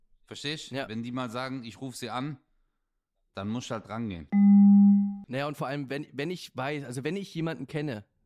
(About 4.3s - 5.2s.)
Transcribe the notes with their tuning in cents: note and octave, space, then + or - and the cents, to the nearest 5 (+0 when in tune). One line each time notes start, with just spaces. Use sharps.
G3 +40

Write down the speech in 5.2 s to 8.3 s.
Naja, und vor allem, wenn, wenn ich weiß, also wenn ich jemanden kenne,